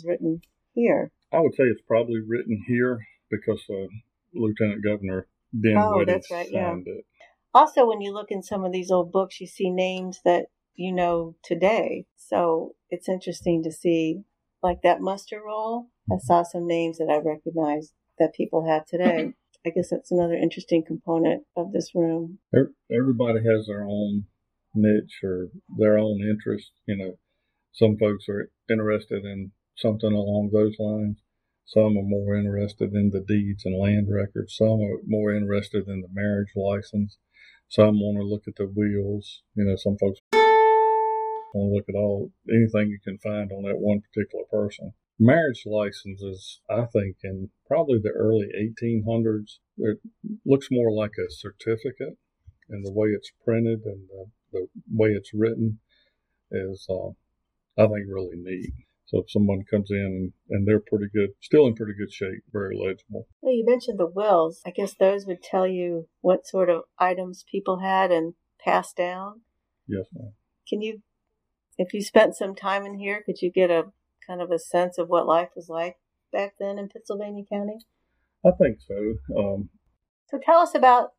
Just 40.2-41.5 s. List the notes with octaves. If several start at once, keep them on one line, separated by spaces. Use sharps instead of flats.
A4